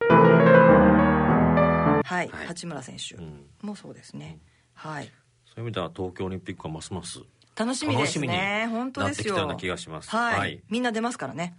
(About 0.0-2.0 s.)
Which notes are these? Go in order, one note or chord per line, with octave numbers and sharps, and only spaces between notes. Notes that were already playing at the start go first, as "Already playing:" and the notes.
A#4
F2 C3 E3 A3 B4
A#4
C#5
C5
B4
C5
D#2 D#3 G3 A#3
C#5
E2 B2 G#3
D5
D3 A3